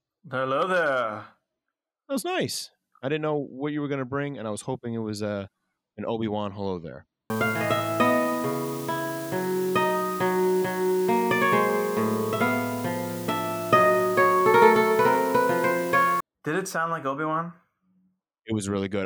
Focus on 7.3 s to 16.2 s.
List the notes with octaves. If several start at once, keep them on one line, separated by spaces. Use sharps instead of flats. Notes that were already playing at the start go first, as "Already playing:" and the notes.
Already playing: A2 G5
F5
E3
D#5
E5
B3 D#5
C#3
E4
F#3
D#4 D#5
F#3
F#3
A#3
D5
C#5
G#3 C5
A2
E5
B3 F5
F3
D4 E5
F#3 D#5
F#3 C#5
A4
A#4
A3 A4
A4
B4
C4 A#4
B4
F3
C5
F4 C#5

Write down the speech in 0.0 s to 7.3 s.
Hello there. That was nice. I didn't know what you were going to bring, and I was hoping it was uh, an Obi Wan hello there.